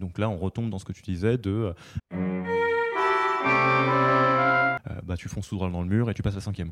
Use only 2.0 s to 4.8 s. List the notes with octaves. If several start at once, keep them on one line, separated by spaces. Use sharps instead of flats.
F#2
A#4
E4 F#4 G4 A5
C3 G3 A3 C#4 G4 D6
E4 C5 D5
F5